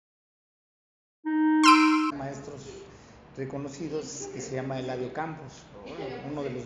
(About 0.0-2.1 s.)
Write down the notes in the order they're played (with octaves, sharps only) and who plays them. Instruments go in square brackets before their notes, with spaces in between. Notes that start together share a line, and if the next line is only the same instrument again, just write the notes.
[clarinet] D#4
[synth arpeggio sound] C6 E6 D7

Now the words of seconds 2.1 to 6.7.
maestros reconocidos que se llama Eladio Campos, uno de los